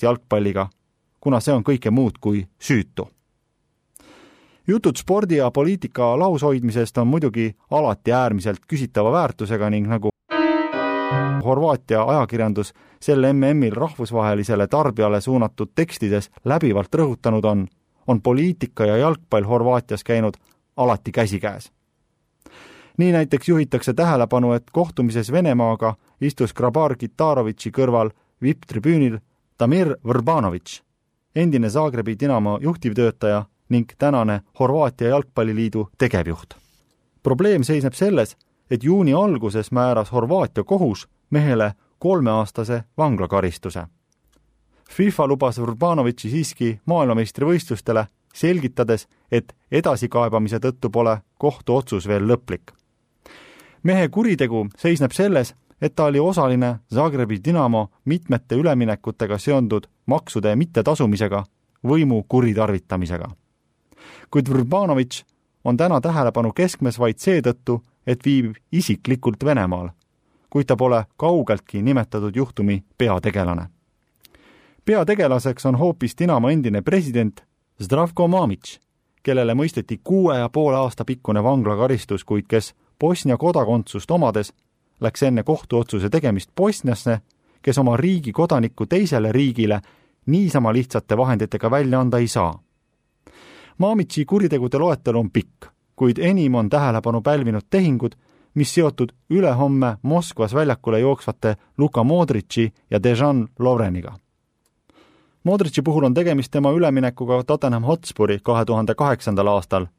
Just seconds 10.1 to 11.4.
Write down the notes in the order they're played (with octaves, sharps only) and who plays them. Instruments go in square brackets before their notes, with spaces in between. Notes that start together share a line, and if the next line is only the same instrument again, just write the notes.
[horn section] D#4 E4 [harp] B4
[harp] C#4 [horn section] G4 B4 D#5
[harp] C#3 G6 C7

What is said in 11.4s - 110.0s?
Horvaatia ajakirjandus sel MM-il rahvusvahelisele tarbijale suunatud tekstides läbivalt rõhutanud on, on poliitika ja jalgpall Horvaatias käinud alati käsikäes nii näiteks juhitakse tähelepanu, et kohtumises Venemaaga istus Grabar Kitarovitši kõrval vipptribüünil Damir Vrbanovitš, endine Zagrebi Dinamo juhtivtöötaja ning tänane Horvaatia Jalgpalliliidu tegevjuht. probleem seisneb selles, et juuni alguses määras Horvaatia kohus mehele kolmeaastase vanglakaristuse. FIFA lubas Urbanovitši siiski maailmameistrivõistlustele, selgitades, et edasikaebamise tõttu pole kohtuotsus veel lõplik. mehe kuritegu seisneb selles, et ta oli osaline Zagrebi Dinamo mitmete üleminekutega seondud maksude mittetasumisega, võimu kuritarvitamisega. kuid Vrbanovitš on täna tähelepanu keskmes vaid seetõttu, et viibib isiklikult Venemaal, kuid ta pole kaugeltki nimetatud juhtumi peategelane. peategelaseks on hoopis Dinamo endine president Zdravko Mamic, kellele mõisteti kuue ja poole aasta pikkune vanglakaristus, kuid kes Bosnia kodakondsust omades läks enne kohtuotsuse tegemist Bosniasse, kes oma riigi kodanikku teisele riigile niisama lihtsate vahenditega välja anda ei saa. Maamitsi kuritegude loetelu on pikk, kuid enim on tähelepanu pälvinud tehingud, mis seotud ülehomme Moskvas väljakule jooksvate Luka Modritši ja Dejan Lovreniga. Modritši puhul on tegemist tema üleminekuga Tottenham Hotspuri kahe tuhande kaheksandal aastal,